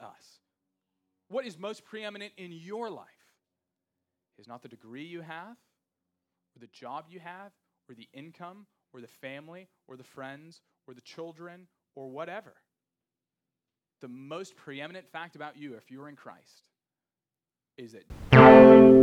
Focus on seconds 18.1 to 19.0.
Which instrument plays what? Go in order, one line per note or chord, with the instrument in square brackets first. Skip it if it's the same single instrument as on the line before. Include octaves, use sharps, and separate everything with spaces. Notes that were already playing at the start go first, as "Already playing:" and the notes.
[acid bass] C3 [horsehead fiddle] A3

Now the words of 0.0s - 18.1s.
us. What is most preeminent in your life is not the degree you have, or the job you have, or the income, or the family, or the friends, or the children, or whatever. The most preeminent fact about you, if you're in Christ, is that